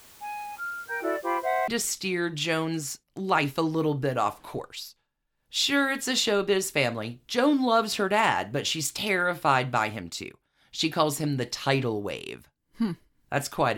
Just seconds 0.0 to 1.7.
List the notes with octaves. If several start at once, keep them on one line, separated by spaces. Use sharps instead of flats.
G#5
F6
A#4 G5 G6
E4 F#4 A4 D5
F4 G4 C5 B5
C5 E5 F#5